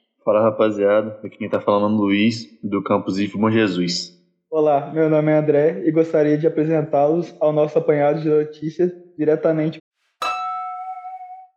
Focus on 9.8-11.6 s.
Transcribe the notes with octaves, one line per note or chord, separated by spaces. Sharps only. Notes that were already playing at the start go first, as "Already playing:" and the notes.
F#5 E6